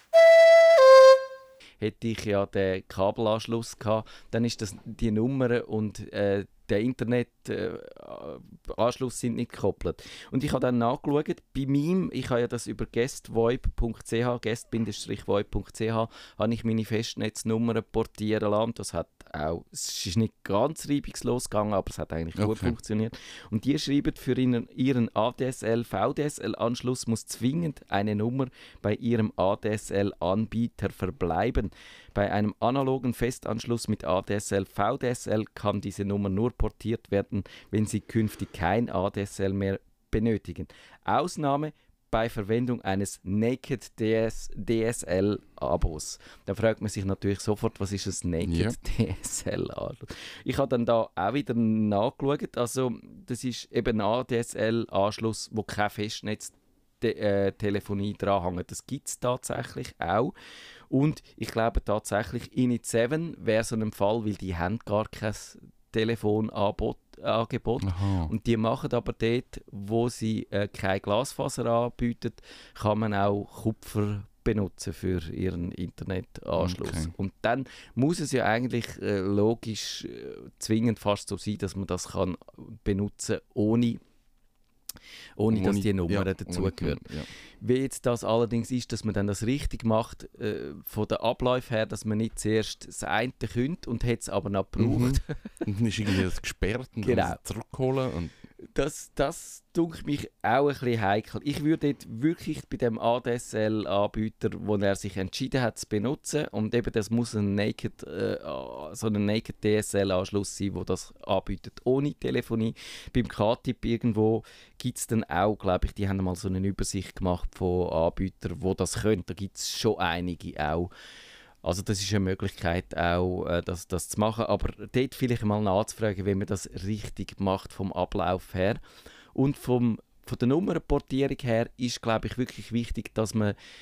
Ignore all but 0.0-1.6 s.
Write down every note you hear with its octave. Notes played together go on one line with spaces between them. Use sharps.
E5
C5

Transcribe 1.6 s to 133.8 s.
hätte ich ja den Kabelanschluss gehabt, dann ist das die Nummer und äh, der Internetanschluss äh, sind nicht gekoppelt. Und ich habe dann nachgeschaut, bei meinem, ich habe ja das über guestvoip.ch, guest-voip.ch, habe ich meine Festnetznummer portieren lassen. Das hat auch, es ist nicht ganz reibungslos gegangen, aber es hat eigentlich okay. gut funktioniert. Und die schreiben, für ihren, ihren ADSL-VDSL-Anschluss muss zwingend eine Nummer bei ihrem ADSL-Anbieter verbleiben. Bei einem analogen Festanschluss mit ADSL-VDSL kann diese Nummer nur portiert werden, wenn Sie künftig kein ADSL mehr benötigen. Ausnahme bei Verwendung eines Naked DS, DSL Abos. Da fragt man sich natürlich sofort, was ist ein Naked ja. DSL Anschluss? Ich habe dann da auch wieder nachgeschaut, also das ist eben ein ADSL Anschluss, wo kein Festnetz äh, Telefonie dranhängt. Das gibt es tatsächlich auch. Und ich glaube tatsächlich, Init7 wäre so ein Fall, weil die haben gar kein Telefonangebot. Und die machen aber dort, wo sie äh, kein Glasfaser anbieten, kann man auch Kupfer benutzen für ihren Internetanschluss. Okay. Und dann muss es ja eigentlich äh, logisch äh, zwingend fast so sein, dass man das kann benutzen ohne ohne dass die Nummer ja, dazugehört. Ja. Wie jetzt das allerdings ist, dass man dann das richtig macht, äh, von der Ablauf her, dass man nicht zuerst das eine könnte und hat es aber noch gebraucht. Mhm. und dann ist irgendwie das gesperrt und genau. zurückholen. Und das, das dunkelt mich auch ein bisschen heikel. Ich würde wirklich bei dem ADSL-Anbieter, wo er sich entschieden hat zu benutzen, und eben das muss ein Naked, äh, so ein Naked DSL-Anschluss sein, wo das anbietet, ohne Telefonie. Beim K-Tip irgendwo gibt es dann auch, glaube ich, die haben mal so eine Übersicht gemacht von Anbietern, wo das können. Da gibt es schon einige auch. Also das ist eine Möglichkeit auch, äh, das, das zu machen, aber dort vielleicht mal nachzufragen, wie man das richtig macht vom Ablauf her. Und vom, von der Nummernportierung her ist, glaube ich, wirklich wichtig, dass man